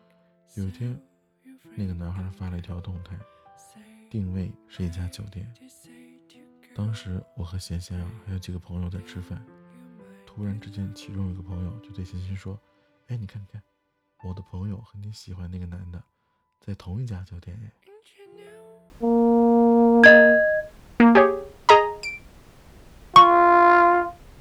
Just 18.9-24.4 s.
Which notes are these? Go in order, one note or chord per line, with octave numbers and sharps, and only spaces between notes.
A#3
D#5 G#6
A#3
G4 G#4 C#5
G#4 D#5 A#5
D7
F4 C#6